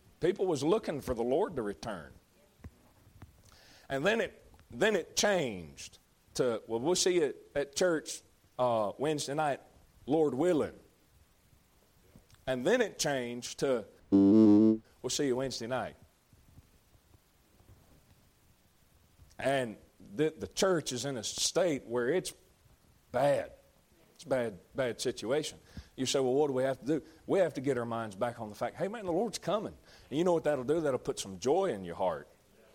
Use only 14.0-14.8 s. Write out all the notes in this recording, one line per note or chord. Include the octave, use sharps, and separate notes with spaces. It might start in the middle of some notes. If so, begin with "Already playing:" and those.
G2
A2
G#2
A2